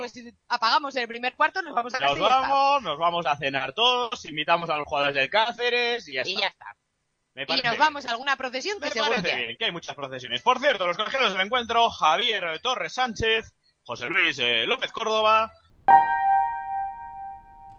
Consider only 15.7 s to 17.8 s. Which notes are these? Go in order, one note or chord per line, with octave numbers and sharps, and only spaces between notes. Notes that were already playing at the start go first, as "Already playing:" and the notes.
G5 A#5